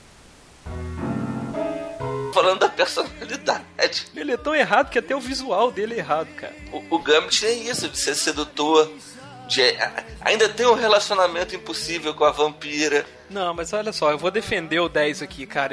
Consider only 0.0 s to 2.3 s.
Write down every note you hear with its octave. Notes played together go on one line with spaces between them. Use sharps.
E2 B2
F1 G2 A#2 E3 C#4
D4 D#4 G#4 E5
C3 G#4 B4 A#5 C6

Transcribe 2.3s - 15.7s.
falando da personalidade. Ele é tão errado que até o visual dele é errado, cara. O, o Gambit é isso, de ser sedutor. De, a- ainda tem um relacionamento impossível com a vampira. Não, mas olha só, eu vou defender o 10 aqui, cara.